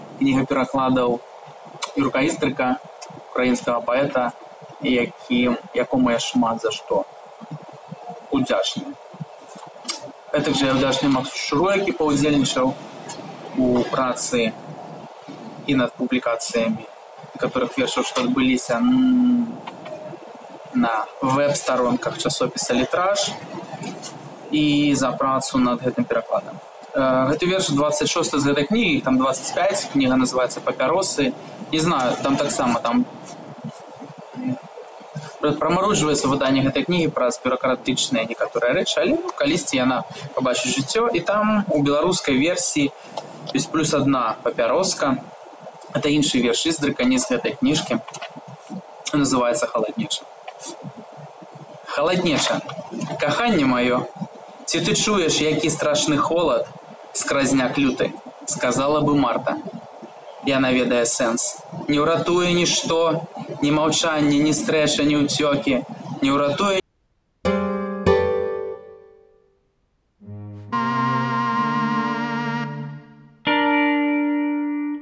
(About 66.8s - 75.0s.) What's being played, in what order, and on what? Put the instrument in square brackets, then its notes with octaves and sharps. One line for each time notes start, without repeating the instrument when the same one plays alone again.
[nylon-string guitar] G3 G#3 C5 D5
G4 A4 B4 C#5 D5
[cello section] G#2
[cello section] C3 [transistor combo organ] A#3 [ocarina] C6
[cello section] D3 A3
[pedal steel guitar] D4 A#4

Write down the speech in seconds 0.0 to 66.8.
кніга перакладаў юркаістрыка украінскага паэта які якому я шмат за што удзячны гэтак жа я ўдзячны максу шуру які паўдзельнічаў у працы і над публікацыямі которых вершаў што адбыліся на веб-старонках часопіса літраж і за працу над гэтым перакладам гэты верш 26 з гэтай кнігі там 25 кніга называется папяросы не знаю там таксама там прамароджваецца выданне гэтай кнігі праз бюрократычныя некаторыя рэчы але ну, калісьці яна пабачыць жыццё і там у беларускай версіі ёсць плюс одна папяроска это іншы верш з драканец гэтай кніжкі называется халаднеча халаднеча каханне маё ці ты чуеш які страшны холод скразняк люты сказала бы марта. Яна ведае сэнс не ўратуе нішто ні маўчанне ні стрэша ні ўцёкі не ўратуе